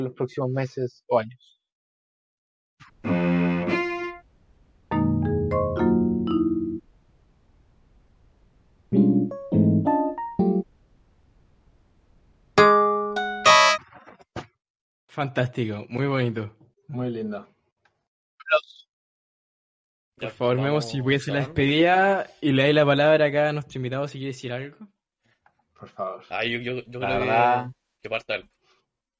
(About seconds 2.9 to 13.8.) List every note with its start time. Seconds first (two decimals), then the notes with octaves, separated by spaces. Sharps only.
3.05 F2
3.69 F4
4.91 F#2 B2 D#3 G#3 A#3 D#4
5.22 E2 G#4
5.51 C5 D#5 C6 C#6
5.76 F#3 A#3 D#4 F4 F#4
6.27 D#4 E4
8.92 B2 G3 G#3 C#4 D4 F4
9.31 C#5
9.52 G#2 E3 G#3 A3 C4 D#4
9.85 C#4 D4 F4 D#5 A5
10.18 A#5
10.39 F#3 G3 A3 F4 G4
12.58 G#3 D6
13.16 F#5
13.46 E4 C#5 D#5 A5 B5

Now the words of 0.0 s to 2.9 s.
en los próximos meses o años.